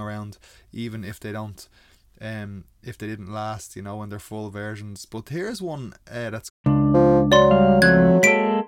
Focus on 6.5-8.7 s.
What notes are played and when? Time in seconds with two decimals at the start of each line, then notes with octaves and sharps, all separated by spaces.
6.66 C#2 D4
6.94 F3
7.32 F#3 D5 C6
7.51 G3 F5
7.82 F3 A3 C4 F#6 G#6
8.23 G#3 A#3 A4 B6 D7